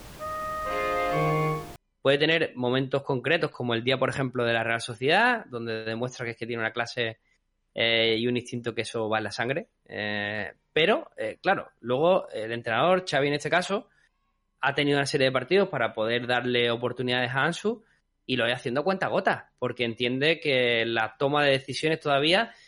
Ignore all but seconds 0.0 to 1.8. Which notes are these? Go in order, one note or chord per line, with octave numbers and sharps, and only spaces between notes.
D#5
D4 F4 G#4 C5
D#3 C#6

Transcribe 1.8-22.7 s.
Puede tener momentos concretos como el día, por ejemplo, de la Real Sociedad, donde demuestra que es que tiene una clase y un instinto que eso va en la sangre. pero, claro, luego el entrenador, Xavi en este caso, ha tenido una serie de partidos para poder darle oportunidades a Ansu y lo va haciendo cuenta gota, porque entiende que la toma de decisiones todavía